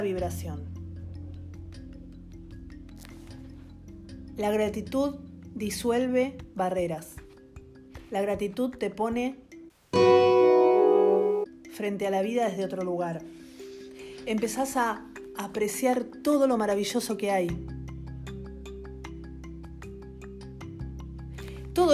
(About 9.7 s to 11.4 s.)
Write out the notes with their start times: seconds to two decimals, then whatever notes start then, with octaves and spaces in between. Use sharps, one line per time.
9.93 F#4 B4
10.41 D#4 E4
10.73 G3 G#4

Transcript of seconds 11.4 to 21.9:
frente a la vida desde otro lugar. Empezás a apreciar todo lo maravilloso que hay. Todo